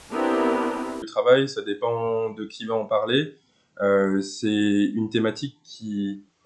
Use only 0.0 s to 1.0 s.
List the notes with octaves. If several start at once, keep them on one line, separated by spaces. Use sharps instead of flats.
B3 C4 D4 E4 G4 A#4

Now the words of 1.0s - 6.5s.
au travail, ça dépend de qui va en parler. C'est une thématique qui